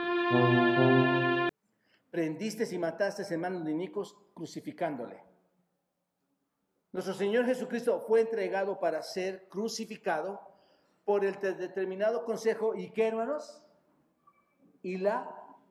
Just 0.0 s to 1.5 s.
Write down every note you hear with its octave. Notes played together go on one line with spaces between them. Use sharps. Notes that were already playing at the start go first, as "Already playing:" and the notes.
Already playing: F4
B2
C3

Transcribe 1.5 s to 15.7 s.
prendiste y mataste hermanos Nicos crucificándole. Nuestro Señor Jesucristo fue entregado para ser crucificado por el determinado consejo y qué, hermanos? Y la